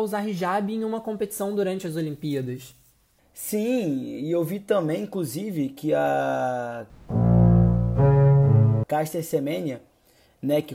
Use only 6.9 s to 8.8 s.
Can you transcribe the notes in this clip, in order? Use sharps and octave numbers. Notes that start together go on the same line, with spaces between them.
A#1
C#3
A2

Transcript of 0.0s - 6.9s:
usar hijab em uma competição durante as Olimpíadas. Sim, e eu vi também, inclusive, que a